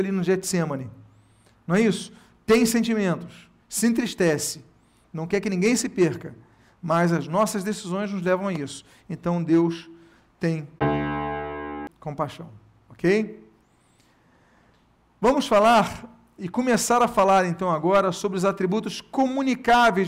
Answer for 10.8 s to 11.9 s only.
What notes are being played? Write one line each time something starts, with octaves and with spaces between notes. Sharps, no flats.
D2